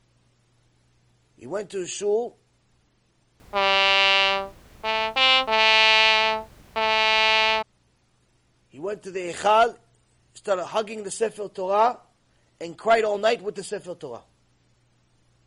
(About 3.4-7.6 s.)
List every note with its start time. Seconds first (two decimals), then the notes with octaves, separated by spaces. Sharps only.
3.55 G3
4.84 A3
5.16 C4
5.49 A3
6.77 A3